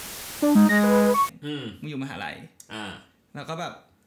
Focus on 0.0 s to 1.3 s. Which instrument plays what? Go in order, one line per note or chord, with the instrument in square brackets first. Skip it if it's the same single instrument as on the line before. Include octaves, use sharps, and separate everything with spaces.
[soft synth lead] D4
[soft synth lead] G#3 [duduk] D#4
[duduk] G#3 [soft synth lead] A#6
[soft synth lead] B4
C#6